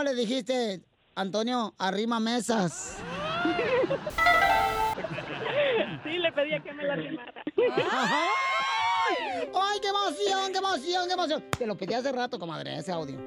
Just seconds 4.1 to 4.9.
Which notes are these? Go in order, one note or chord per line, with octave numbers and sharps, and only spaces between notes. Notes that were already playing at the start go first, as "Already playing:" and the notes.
E5
F5
E5
G5
A4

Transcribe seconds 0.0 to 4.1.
le dijiste, Antonio, arrima mesas?